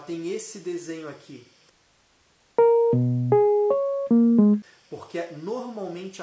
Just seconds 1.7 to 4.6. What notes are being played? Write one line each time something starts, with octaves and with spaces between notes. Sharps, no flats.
A#4
B2
G#4
C#5
A#3
G#3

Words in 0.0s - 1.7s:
tem esse desenho aqui.